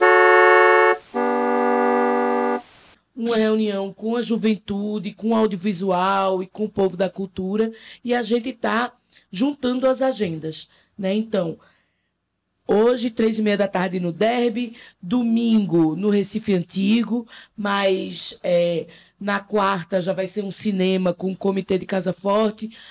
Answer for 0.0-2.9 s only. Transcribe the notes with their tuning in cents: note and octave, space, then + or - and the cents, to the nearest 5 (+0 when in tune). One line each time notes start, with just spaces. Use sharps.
F#4 -30 A4 +0 C#5 +10
B3 -30 D4 -20 G4 +0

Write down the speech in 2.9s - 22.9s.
uma reunião com a juventude, com o audiovisual e com o povo da cultura, e a gente está juntando as agendas. Né? Então, hoje, três e meia da tarde no Derby, domingo no Recife Antigo, mas é, na quarta já vai ser um cinema com o Comitê de Casa Forte.